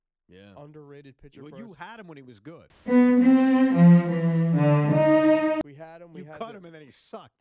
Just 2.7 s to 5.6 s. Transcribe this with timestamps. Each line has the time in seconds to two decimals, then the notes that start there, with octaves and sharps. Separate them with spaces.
2.88 B3
3.21 C4
3.73 F3
4.07 E3
4.54 D3
4.93 D#4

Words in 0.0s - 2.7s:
Yeah. underrated pitcher. well, for you us. had him when he was good.